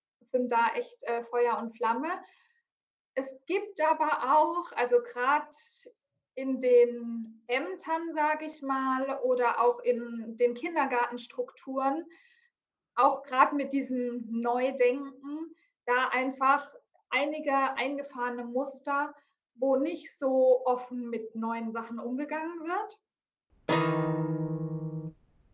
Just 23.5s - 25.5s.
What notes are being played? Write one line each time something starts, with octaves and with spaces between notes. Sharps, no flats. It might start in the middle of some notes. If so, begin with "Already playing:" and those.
D#3 E3 D#4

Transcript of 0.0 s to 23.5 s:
sind da echt, äh, Feuer und Flamme. Es gibt aber auch also, grad in den Ämtern, sage ich mal, oder auch in den Kindergartenstrukturen, auch grad mit diesem Neu-Denken, da einfach einige eingefahrene Muster, wo nicht so offen mit neuen Sachen umgegangen wird.